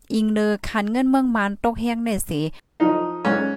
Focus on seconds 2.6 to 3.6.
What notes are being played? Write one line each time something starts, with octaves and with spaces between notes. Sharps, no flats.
F3 D#4
G#2 C#4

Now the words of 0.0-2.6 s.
อิงเนอคันเงินเมืองมันตกแห้งในสิ